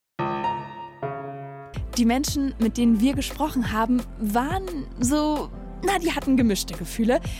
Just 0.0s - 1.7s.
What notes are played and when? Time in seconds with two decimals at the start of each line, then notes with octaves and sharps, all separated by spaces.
0.19 C#2
0.44 A#5
1.03 C#3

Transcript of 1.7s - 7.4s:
die Menschen, mit denen wir gesprochen haben, waren so na, die hatten gemischte Gefühle.